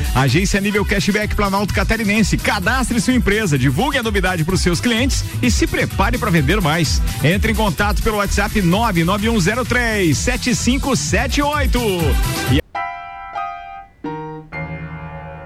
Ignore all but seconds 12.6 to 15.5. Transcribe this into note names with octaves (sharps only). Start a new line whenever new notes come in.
F5 G5 B5 E6 B6
F5 G5 D#6
D#3 A#5
A1 D#2 C7